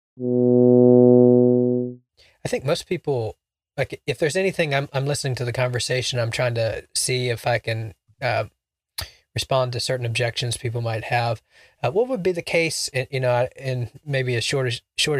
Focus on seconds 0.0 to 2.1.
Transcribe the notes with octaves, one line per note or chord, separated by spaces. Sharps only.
B2